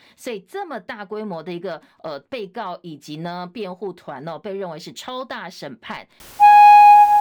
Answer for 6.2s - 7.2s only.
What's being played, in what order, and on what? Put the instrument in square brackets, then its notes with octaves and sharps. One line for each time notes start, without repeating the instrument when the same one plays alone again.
[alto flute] G#5